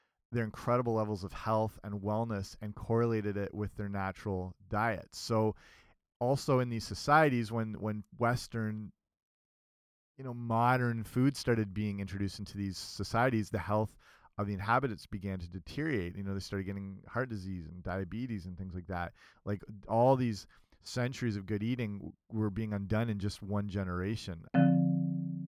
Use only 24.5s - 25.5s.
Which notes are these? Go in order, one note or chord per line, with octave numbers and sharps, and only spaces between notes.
D3 F3 C4